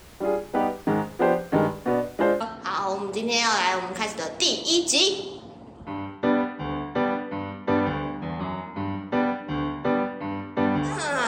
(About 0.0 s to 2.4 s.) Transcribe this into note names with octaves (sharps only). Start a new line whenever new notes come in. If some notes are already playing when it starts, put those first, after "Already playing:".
G3 D4 F4 G#4
G3 B3 D#4 G4 B4
G#2 D#3 G#3
F3 B3 D4 G4 C5
G2 D#3 G#3
B2 B3 D4
G#3 D4 F4 C5